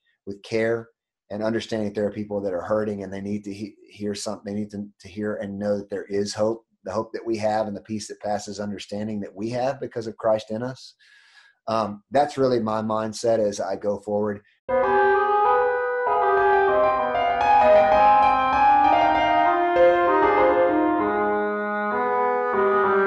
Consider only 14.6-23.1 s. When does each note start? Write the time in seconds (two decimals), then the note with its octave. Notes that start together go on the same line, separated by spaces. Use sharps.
14.69 B3 C5
14.83 G4 G#5
15.14 G#4
15.45 B4 G5
16.07 G#4 F5
16.22 G4
16.37 G#5
16.53 G5
16.68 C4 D#5
16.84 G5
16.99 B3
17.15 F5
17.30 G5
17.41 G#5
17.51 G5
17.60 B3 D#5
17.70 G#3
17.76 G5
17.82 G#3
17.92 C4 G#5
18.22 G5
18.53 D4 G#5
18.84 D#4 G5
18.93 F5
19.01 G5
19.15 F5
19.46 F4
19.76 C5
20.07 D#4 G4
20.22 D4 G#4
20.37 F4 C5
20.53 C5
20.69 D#4
21.00 G#3 G#4
21.92 B3 G#4
22.53 G#3 G4
22.84 G3 G4